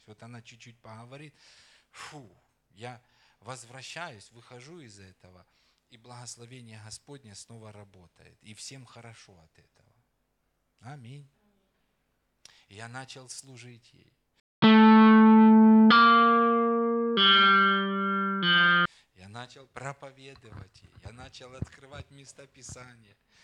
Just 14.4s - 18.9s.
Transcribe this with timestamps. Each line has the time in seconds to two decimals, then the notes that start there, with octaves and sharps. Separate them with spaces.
14.64 A3
15.90 A#3
17.17 G3
18.42 F3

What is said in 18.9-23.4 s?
Я начал проповедовать ей. Я начал открывать места Писания.